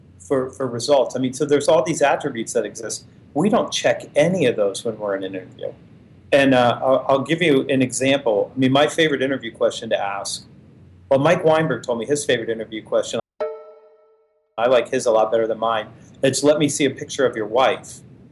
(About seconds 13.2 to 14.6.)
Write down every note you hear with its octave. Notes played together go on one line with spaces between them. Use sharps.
A4 D#5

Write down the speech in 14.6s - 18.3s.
I like his a lot better than mine. It's let me see a picture of your wife.